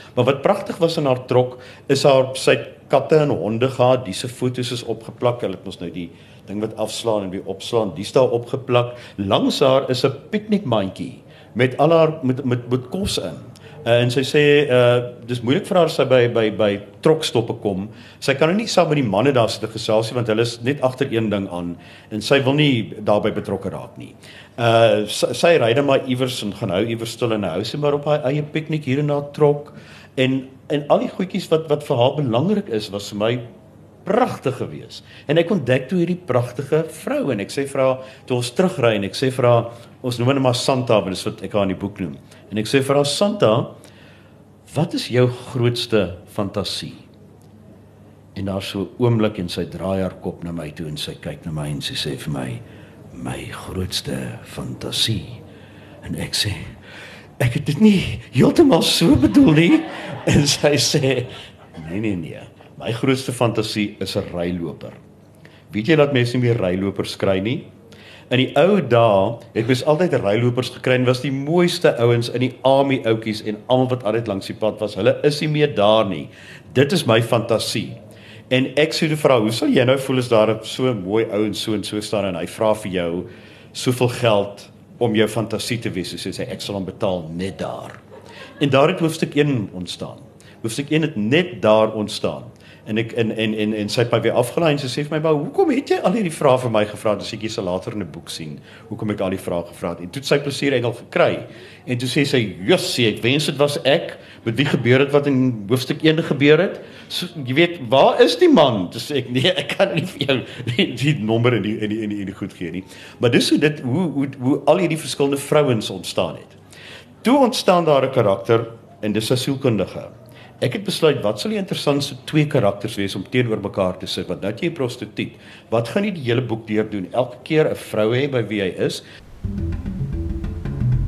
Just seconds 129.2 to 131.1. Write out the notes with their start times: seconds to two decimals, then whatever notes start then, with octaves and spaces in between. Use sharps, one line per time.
129.44 G2
129.58 E2
129.72 C4
129.86 F#3
129.99 C#3
130.13 E2
130.29 E4
130.44 F2
130.65 C#2
130.80 B2
130.92 F#1